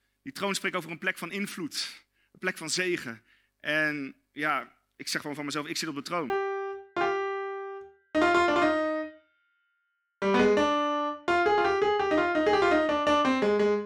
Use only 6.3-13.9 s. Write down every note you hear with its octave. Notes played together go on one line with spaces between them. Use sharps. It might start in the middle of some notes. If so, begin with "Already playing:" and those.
Already playing: G4
F4
G4
D#4
F4
F4
D4
F4
D#4
G3
B3
G#3
D4
F4
G#4
F4
G4
G#4
G4
D#4
F4
D#4
G#4
G4
F4
D#4
D4
D4
C4
G#3
G#3